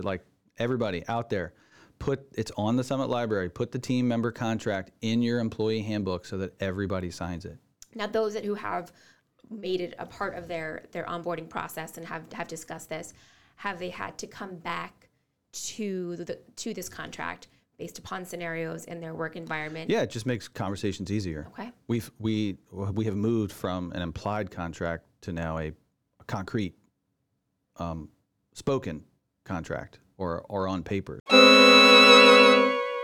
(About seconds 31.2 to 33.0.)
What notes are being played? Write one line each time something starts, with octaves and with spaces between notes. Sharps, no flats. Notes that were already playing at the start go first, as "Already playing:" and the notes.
G#3 B3 C4 B4 C#5 E6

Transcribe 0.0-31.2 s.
Like everybody out there, put it's on the Summit Library. Put the team member contract in your employee handbook so that everybody signs it. Now, those that who have made it a part of their their onboarding process and have have discussed this, have they had to come back to the to this contract based upon scenarios in their work environment? Yeah, it just makes conversations easier. Okay. We've we we have moved from an implied contract to now a, a concrete, um, spoken contract or or on paper.